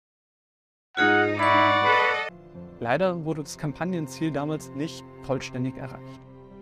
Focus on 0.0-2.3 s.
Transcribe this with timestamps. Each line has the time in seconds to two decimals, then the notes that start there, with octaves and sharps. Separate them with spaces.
0.97 G#2 D#4 F4 G#4 F#5 D#6
1.39 E4 D5 F#5 B5 C#6
1.85 A4 B4 D#5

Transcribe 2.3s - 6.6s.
Leider wurde das Kampagnenziel damals nicht vollständig erreicht.